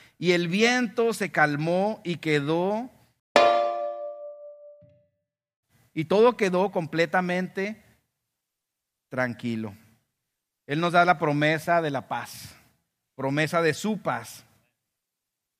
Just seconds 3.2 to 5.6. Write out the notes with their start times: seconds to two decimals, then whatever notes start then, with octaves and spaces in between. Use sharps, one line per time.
3.36 F4 D5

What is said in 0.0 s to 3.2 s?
Y el viento se calmó y quedó,